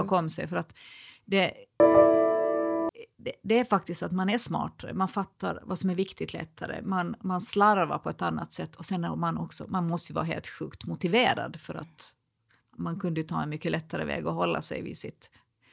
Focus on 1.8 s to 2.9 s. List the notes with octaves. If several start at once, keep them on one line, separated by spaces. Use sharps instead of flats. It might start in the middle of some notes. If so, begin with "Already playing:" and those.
Already playing: E4 A4 D5
D5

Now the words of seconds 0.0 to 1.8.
bakom sig. För att det,